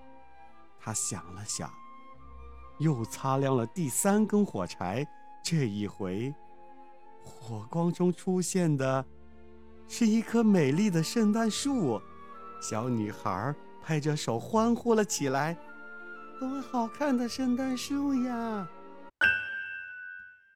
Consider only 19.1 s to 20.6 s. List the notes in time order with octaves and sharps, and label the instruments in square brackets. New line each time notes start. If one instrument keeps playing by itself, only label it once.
[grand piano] F#6 G6 E7